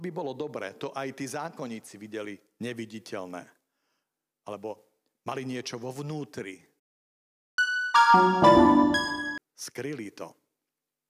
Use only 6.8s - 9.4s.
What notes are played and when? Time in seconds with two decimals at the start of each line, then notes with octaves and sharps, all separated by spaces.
7.58 F#6
7.94 A#5 D6 F6 G#6
8.14 F#3
8.42 A2 D#3 F3 D5 B5 A6
8.55 G1 E2 D4
8.94 G#6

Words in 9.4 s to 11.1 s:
skryli to.